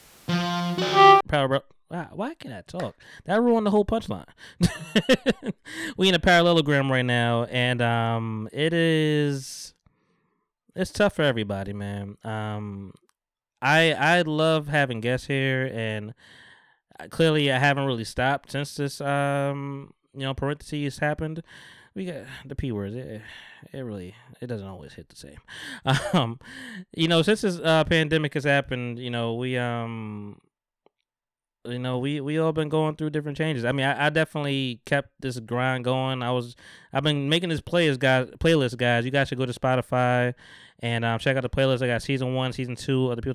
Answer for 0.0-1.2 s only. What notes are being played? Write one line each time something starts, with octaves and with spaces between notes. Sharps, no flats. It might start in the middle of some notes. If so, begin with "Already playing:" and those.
F3
F#4 D5
G4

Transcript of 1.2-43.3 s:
Parallel. Wow, why can't I talk? That ruined the whole punchline. we in a parallelogram right now, and um, it is it's tough for everybody, man. Um, I I love having guests here, and uh, clearly I haven't really stopped since this um you know parentheses happened. We got the p words. It, it really it doesn't always hit the same. Um, you know since this uh, pandemic has happened, you know we um you know we we all been going through different changes i mean I, I definitely kept this grind going i was i've been making this playlist guys playlist guys you guys should go to spotify and um, check out the playlist i got season one season two of the people